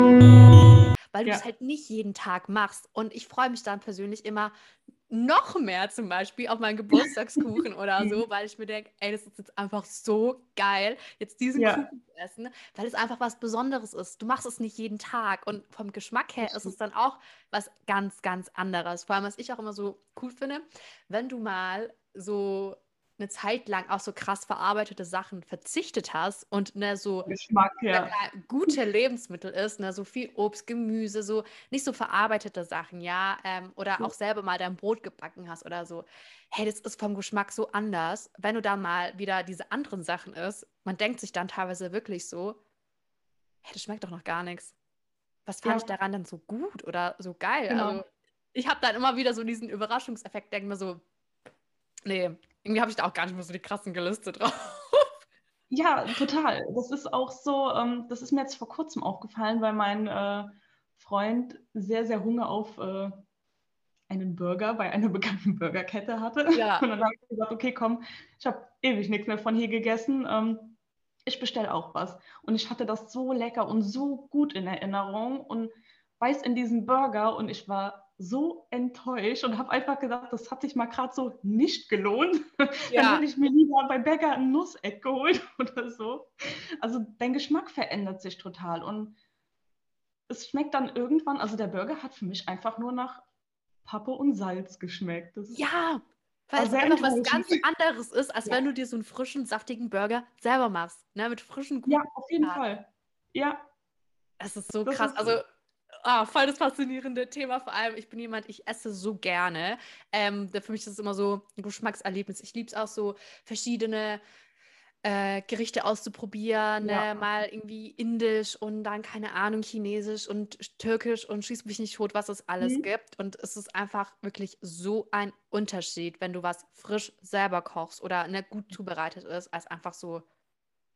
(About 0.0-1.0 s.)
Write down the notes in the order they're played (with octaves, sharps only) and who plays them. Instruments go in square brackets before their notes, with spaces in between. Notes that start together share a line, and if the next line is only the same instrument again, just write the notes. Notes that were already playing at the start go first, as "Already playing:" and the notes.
Already playing: [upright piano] B3
[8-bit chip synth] A2
G2
A2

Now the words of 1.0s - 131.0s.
weil ja. du es halt nicht jeden Tag machst. Und ich freue mich dann persönlich immer, noch mehr zum Beispiel auf meinen Geburtstagskuchen oder so, weil ich mir denke, ey, das ist jetzt einfach so geil, jetzt diesen ja. Kuchen zu essen, weil es einfach was Besonderes ist. Du machst es nicht jeden Tag und vom Geschmack her ist es dann auch was ganz, ganz anderes. Vor allem, was ich auch immer so cool finde, wenn du mal so eine Zeit lang auf so krass verarbeitete Sachen verzichtet hast und ne, so Geschmack, ja. gute Lebensmittel ist, ne, so viel Obst, Gemüse, so nicht so verarbeitete Sachen, ja, ähm, oder auch selber mal dein Brot gebacken hast oder so. Hey, das ist vom Geschmack so anders. Wenn du dann mal wieder diese anderen Sachen isst, man denkt sich dann teilweise wirklich so, hey, das schmeckt doch noch gar nichts. Was fand ja. ich daran dann so gut oder so geil? Genau. Also, ich habe dann immer wieder so diesen Überraschungseffekt, denke mir so, nee, irgendwie habe ich da auch gar nicht mehr so die krassen Gelüste drauf. Ja, total. Das ist auch so, ähm, das ist mir jetzt vor kurzem aufgefallen, weil mein äh, Freund sehr, sehr Hunger auf äh, einen Burger bei einer bekannten Burgerkette hatte. Ja. Und dann habe ich gesagt, okay, komm, ich habe ewig nichts mehr von hier gegessen. Ähm, ich bestelle auch was. Und ich hatte das so lecker und so gut in Erinnerung und weiß in diesem Burger und ich war so enttäuscht und habe einfach gesagt, das hat sich mal gerade so nicht gelohnt. Ja. Dann hätte ich mir lieber bei Bäcker ein Nusseck geholt oder so. Also dein Geschmack verändert sich total und es schmeckt dann irgendwann, also der Burger hat für mich einfach nur nach Pappe und Salz geschmeckt. ja, weil es einfach was ganz anderes ist, als ja. wenn du dir so einen frischen, saftigen Burger selber machst. Ne? Mit frischen Guten. Ja, auf jeden Fall. Ja. Es ist so das krass. Ist also ah, voll das faszinierende Thema. Vor allem, ich bin jemand, ich esse so gerne. Ähm, für mich ist es immer so ein Geschmackserlebnis. Ich liebe es auch so, verschiedene äh, Gerichte auszuprobieren, ja. ne? mal irgendwie indisch und dann, keine Ahnung, chinesisch und türkisch und schieß mich nicht tot, was es alles mhm. gibt. Und es ist einfach wirklich so ein Unterschied, wenn du was frisch selber kochst oder ne, gut zubereitet ist, als einfach so